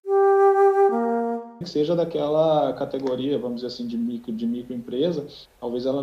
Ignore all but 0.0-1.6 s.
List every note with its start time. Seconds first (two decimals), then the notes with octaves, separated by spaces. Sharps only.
0.05 G4
0.90 A#3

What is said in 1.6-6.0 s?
que seja daquela categoria, vamos dizer assim, de micro de microempresa, talvez ela